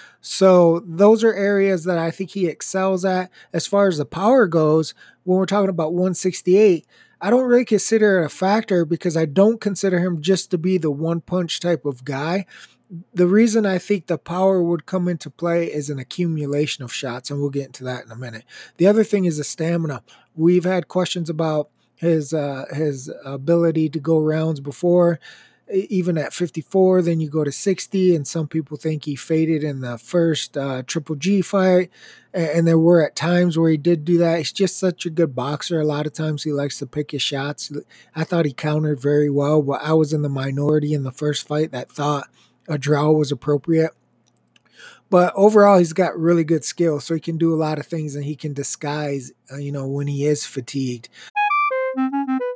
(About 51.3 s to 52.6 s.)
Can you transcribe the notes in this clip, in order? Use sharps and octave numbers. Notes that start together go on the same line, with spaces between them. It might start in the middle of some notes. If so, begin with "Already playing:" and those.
G#5
D6
C5
C4
C#4
C4
B4